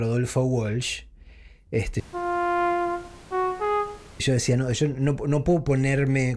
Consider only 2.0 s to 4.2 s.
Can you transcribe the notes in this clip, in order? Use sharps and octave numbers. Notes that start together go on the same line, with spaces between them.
F4
F#4
G#4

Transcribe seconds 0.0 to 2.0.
Rodolfo Walsh, este,